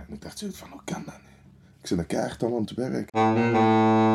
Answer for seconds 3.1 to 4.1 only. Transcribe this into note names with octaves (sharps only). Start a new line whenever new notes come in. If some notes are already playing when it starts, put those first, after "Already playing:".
A2
A#2
A2